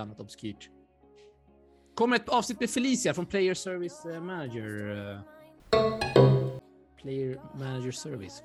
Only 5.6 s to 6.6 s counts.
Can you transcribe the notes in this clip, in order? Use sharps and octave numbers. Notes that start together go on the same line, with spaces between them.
A3
G#5
C2